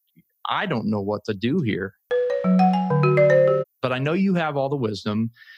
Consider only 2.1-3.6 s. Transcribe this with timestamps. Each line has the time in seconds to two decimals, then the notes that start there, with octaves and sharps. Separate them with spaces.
2.11 B4
2.30 C#5
2.44 F#3
2.59 F#5
2.73 G#5
2.90 D3
3.03 F#4
3.17 D5
3.30 C5
3.48 G4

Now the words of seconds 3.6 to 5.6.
but I know you have all the wisdom.